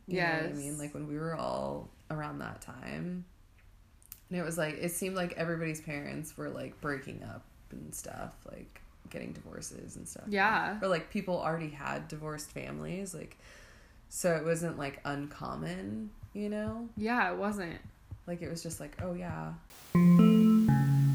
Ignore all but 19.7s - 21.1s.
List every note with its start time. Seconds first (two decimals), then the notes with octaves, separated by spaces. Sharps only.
19.95 F3
20.19 A3
20.68 C#3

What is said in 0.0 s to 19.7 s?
You know what I mean? Like when we were all around that time. And it was like it seemed like everybody's parents were like breaking up and stuff, like getting divorces and stuff. Yeah. Or like people already had divorced families, like so it wasn't like uncommon, you know? Yeah, it wasn't. Like it was just like, oh yeah.